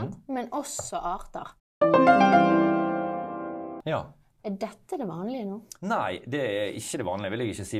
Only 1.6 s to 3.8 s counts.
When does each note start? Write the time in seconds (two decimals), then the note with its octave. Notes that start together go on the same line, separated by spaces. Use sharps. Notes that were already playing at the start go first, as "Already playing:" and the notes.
1.81 E3 D5
1.94 C4 C5
2.07 F5
2.16 G3 G5
2.32 E3 F5
2.50 E3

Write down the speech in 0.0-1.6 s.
sant? men også arter.